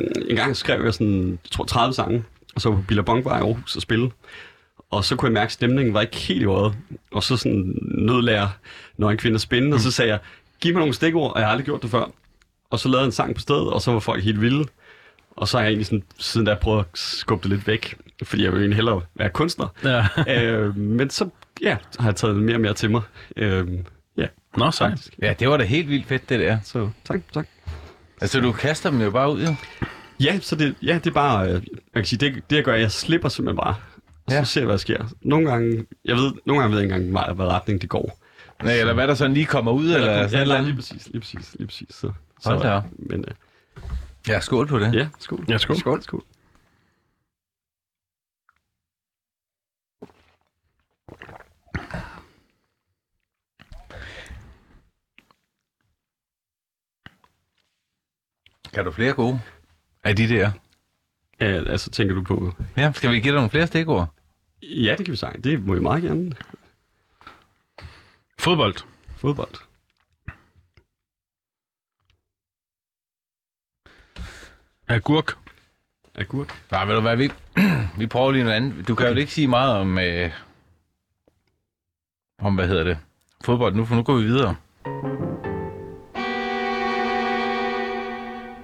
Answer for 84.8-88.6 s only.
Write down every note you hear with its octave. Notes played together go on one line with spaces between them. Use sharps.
C#3 B4 A#5
C#3 C4 G6
G2 D3 E3 F3 C4
E2 G2 G4 A4 A5
A#3 B3 F#4 G4